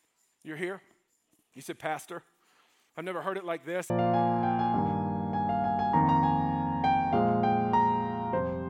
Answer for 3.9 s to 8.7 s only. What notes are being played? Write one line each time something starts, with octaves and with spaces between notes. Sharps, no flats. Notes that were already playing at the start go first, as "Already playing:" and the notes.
Already playing: A#2 F3 A#3 D5
F5
G#5
G5
G#5
G2 D#3 A#3
G#5
F5
G#5
G#5
F2 D#3 A#3 A#5
A#5
G#5
G5
A#2 F3 G#3 F5
G5
A#5
F2 C3 G3 C5